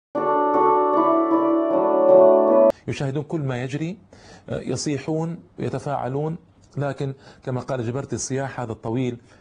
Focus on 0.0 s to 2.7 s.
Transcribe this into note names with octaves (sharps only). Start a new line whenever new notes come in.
D4 F#4 A4
D4 F#4 A4
E4 D5
E4 D5
F#3 A3 D4
F#3 A3 D4
B3 E4 B4